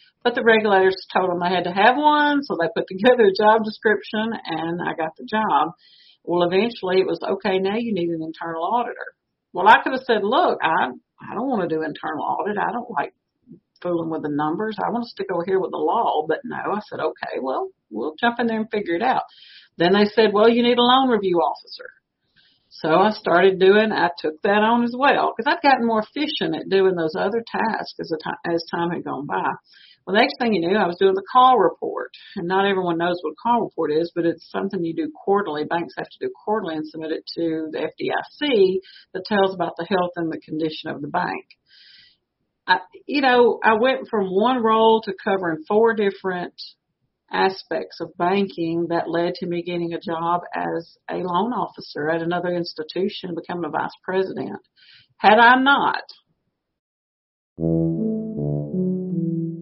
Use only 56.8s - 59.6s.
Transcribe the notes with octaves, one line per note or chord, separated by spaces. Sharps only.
E2
A3
D2
F#3
E3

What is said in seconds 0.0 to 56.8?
But the regulators told them I had to have one, so they put together a job description and I got the job. Well, eventually it was, okay, now you need an internal auditor. Well, I could have said, look, I, I don't want to do internal audit. I don't like fooling with the numbers. I want to stick over here with the law. But no, I said, okay, well, we'll jump in there and figure it out. Then they said, well, you need a loan review officer. So I started doing, I took that on as well because I'd gotten more efficient at doing those other tasks as, time, as time had gone by. Well, next thing you knew, I was doing the call report. And not everyone knows what a call report is, but it's something you do quarterly. Banks have to do quarterly and submit it to the FDIC that tells about the health and the condition of the bank. I, you know, I went from one role to covering four different aspects of banking that led to me getting a job as a loan officer at another institution, becoming a vice president. Had I not